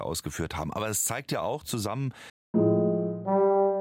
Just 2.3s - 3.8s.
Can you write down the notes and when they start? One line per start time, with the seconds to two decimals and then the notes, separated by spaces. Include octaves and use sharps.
2.54 A2 F3 G#3
3.26 G3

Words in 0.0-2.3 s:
ausgeführt haben. Aber es zeigt ja auch zusammen